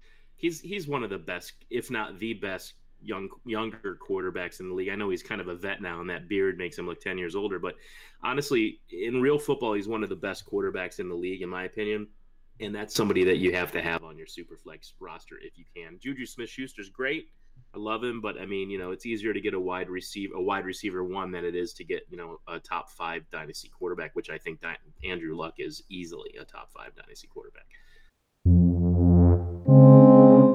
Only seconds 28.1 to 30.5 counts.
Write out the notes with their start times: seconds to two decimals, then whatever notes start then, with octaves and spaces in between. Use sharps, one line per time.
28.45 F2
29.68 C#3 G#3 C4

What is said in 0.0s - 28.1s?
He's he's one of the best, if not the best, young younger quarterbacks in the league. I know he's kind of a vet now, and that beard makes him look ten years older. But honestly, in real football, he's one of the best quarterbacks in the league, in my opinion. And that's somebody that you have to have on your superflex roster if you can. Juju Smith Schuster's great. I love him, but I mean, you know, it's easier to get a wide receiver, a wide receiver one, than it is to get, you know, a top five dynasty quarterback, which I think that Andrew Luck is easily a top five dynasty quarterback.